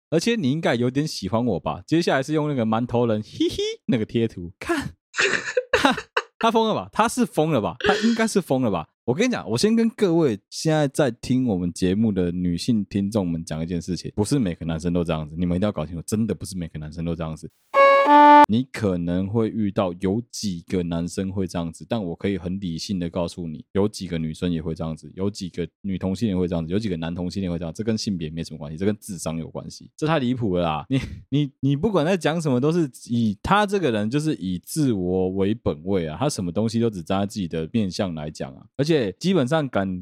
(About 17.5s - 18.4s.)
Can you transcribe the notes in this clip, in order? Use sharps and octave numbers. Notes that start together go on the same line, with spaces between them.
C#5
D4